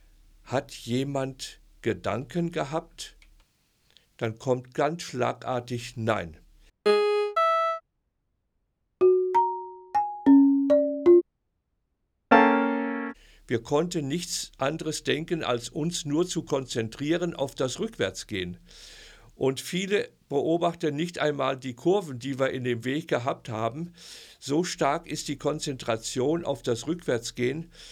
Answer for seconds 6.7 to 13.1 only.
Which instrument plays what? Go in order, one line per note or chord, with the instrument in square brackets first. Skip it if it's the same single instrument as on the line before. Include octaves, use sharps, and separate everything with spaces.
[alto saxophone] G#4
E5
[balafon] F#4
A#5
G#5
C#4
D5
F4
[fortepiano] A#3 C#4 A4 F5 G5 A5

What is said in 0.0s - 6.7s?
hat jemand Gedanken gehabt? Dann kommt ganz schlagartig Nein.